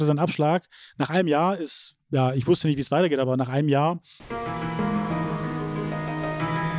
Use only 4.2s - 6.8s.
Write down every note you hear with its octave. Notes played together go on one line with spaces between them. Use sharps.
A#3
E3
E3
G#3 A#3
G#2
E3 D#4
D#3 G#3
B3
G#3
G#3
D#4
D#4
D#4
E3
E3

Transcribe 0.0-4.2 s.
Prozent Abschlag nach einem Jahr ist, ja, ich wusste nicht, wie es weitergeht, aber nach einem Jahr